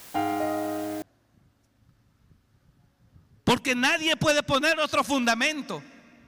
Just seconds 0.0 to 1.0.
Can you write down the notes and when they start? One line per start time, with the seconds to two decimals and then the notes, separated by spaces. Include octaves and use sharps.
0.14 G#2 F5 G5
0.40 D#5